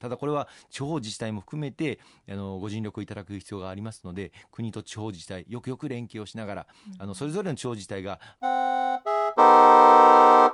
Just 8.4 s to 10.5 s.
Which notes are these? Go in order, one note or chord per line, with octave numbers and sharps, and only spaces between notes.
C4 F#5
G#4 E5
B3 D#4 G4 A4 A#4 C5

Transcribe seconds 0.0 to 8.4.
ただこれは地方自治体も含めてあのご尽力いただく必要がありますので国と地方自治体よくよく連携をしながらあのそれぞれの地方自治体が